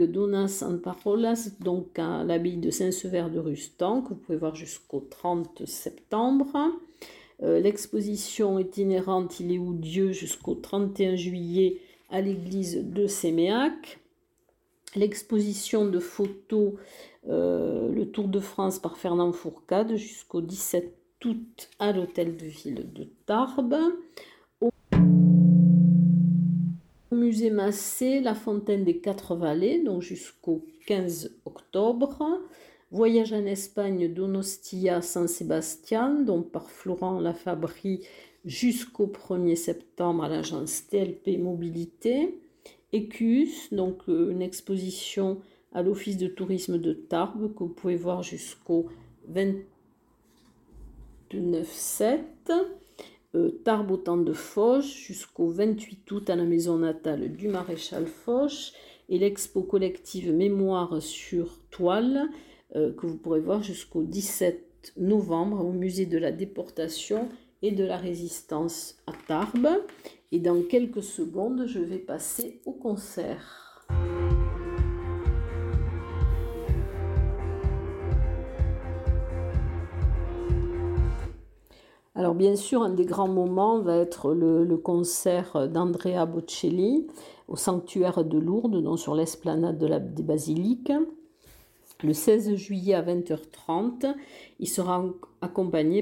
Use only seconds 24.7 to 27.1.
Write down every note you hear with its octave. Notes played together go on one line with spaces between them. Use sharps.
D3 F3